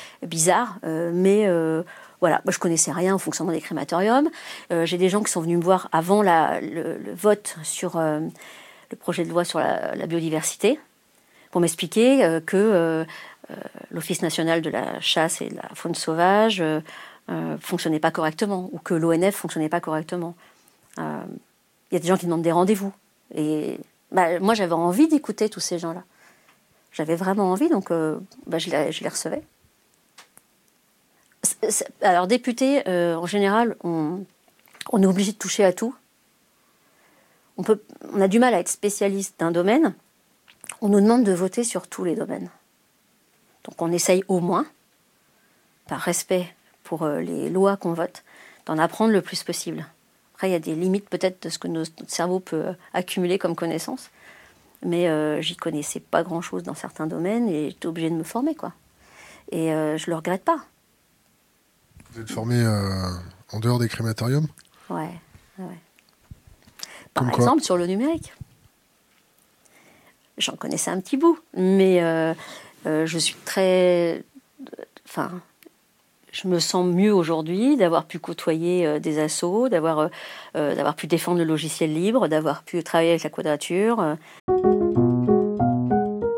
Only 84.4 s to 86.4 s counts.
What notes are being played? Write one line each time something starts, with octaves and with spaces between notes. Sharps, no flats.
F#4
G#3 F#4
F4
B2 F4
G#3 F#4
B2 F5
G#3 F#5
A#4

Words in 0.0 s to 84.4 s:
bizarre, euh, mais euh, voilà, moi je connaissais rien au fonctionnement des crématoriums. J'ai des gens qui sont venus me voir avant le, vote sur le projet de loi sur la, biodiversité pour m'expliquer que l'Office national de la chasse et de la faune sauvage fonctionnait pas correctement ou que l'ONF fonctionnait pas correctement. Il y a des gens qui demandent des rendez-vous. Et bah, moi, j'avais envie d'écouter tous ces gens-là. J'avais vraiment envie, donc euh, bah, je, les, recevais. alors, député, en général, on, est obligé de toucher à tout. On, on a du mal à être spécialiste d'un domaine. On nous demande de voter sur tous les domaines. Donc, on essaye au moins, par respect pour euh, les lois qu'on vote, d'en apprendre le plus possible. Après, il y a des limites peut-être de ce que notre cerveau peut euh, accumuler comme connaissance, mais euh, j'y connaissais pas grand-chose dans certains domaines et j'étais obligée de me former, quoi. Et euh, je le regrette pas. Vous êtes formé en dehors des crématoriums? Ouais, ouais. Par exemple, sur le numérique. J'en connaissais un petit bout, mais je suis très. Enfin, je me sens mieux aujourd'hui d'avoir pu côtoyer euh, des assos, d'avoir euh, euh, d'avoir pu défendre le logiciel libre, d'avoir pu travailler avec la quadrature